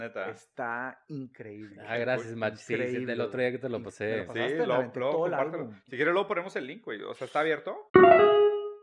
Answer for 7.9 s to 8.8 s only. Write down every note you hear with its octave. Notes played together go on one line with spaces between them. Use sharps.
F#4
F5
E5
G#4